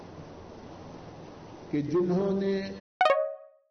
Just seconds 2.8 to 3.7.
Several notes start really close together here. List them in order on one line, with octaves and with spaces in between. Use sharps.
F#5 D#5 C#5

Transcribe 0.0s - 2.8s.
کہ جنہوں نے